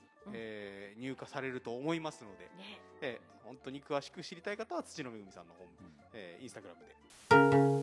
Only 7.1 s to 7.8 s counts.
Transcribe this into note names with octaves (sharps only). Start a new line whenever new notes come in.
C#3 A#4
C#3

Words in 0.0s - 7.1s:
うん。えー入荷されると思いますので、ね。えー本当に詳しく知りたい方は土のめぐみさんの方も、うん。えーインスタグラムで